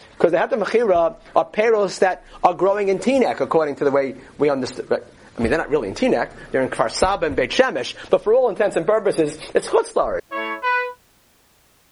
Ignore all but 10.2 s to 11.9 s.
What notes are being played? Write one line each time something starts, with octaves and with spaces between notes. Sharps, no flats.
A3 E4 C#5
B4